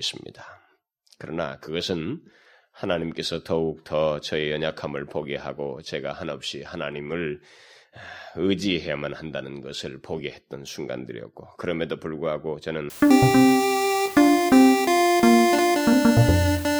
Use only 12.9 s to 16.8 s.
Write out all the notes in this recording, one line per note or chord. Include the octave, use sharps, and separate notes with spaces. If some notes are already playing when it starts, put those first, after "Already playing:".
D4
C4 G4
C3
C4
D4 F4
C4 G4
F4
A#3 F4
D4
F4
D4
A#3
C4
A#3
A#2
F2
D4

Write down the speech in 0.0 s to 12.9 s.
있습니다. 그러나 그것은 하나님께서 더욱 더 저의 연약함을 보게 하고 제가 한없이 하나님을 의지해야만 한다는 것을 보게 했던 순간들이었고 그럼에도 불구하고 저는